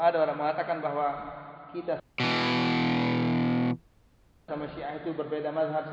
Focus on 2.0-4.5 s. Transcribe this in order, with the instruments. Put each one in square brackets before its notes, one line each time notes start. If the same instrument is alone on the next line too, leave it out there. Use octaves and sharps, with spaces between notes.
[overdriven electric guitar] B2 E3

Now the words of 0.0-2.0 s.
ada orang mengatakan bahwa kita